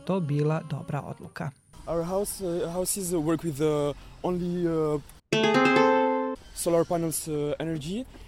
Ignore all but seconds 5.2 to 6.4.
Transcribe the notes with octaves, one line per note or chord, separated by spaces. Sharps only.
A3
G#4
C4
C5
A4